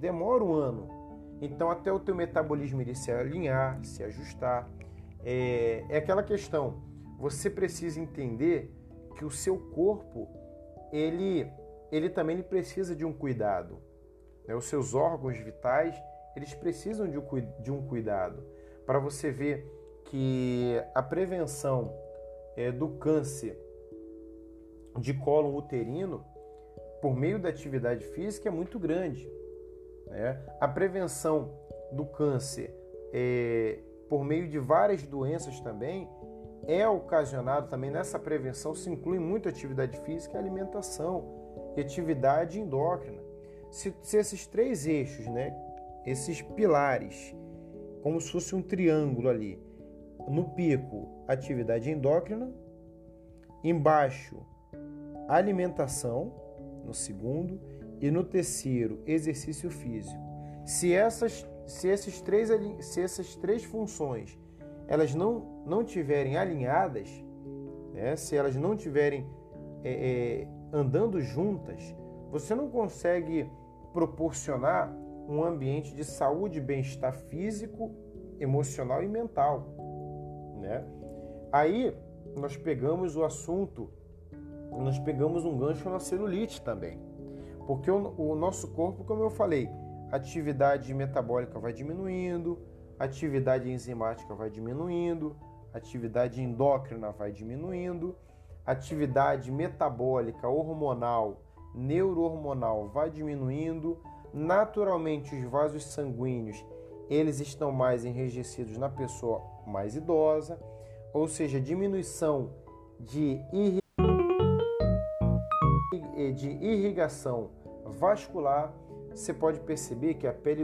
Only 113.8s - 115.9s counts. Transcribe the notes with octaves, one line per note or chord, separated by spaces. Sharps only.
D#2 D#3 F#3 F#4
A4
F#4
F4
F#4
F#2 C#3 F#3 A4
A#4
A#1 A2 F#3 D#5
C2 A#2 F3
D#6
C2 C3 D#3 C#6